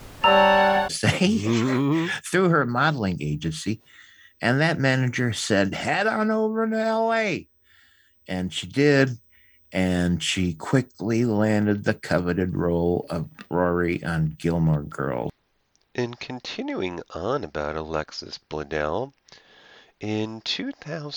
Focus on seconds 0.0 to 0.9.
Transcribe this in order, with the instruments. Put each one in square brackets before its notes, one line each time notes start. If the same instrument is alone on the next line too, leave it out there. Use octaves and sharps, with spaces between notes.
[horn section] G3 A5 [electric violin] C#5 F#5 [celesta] A#5 E6 F7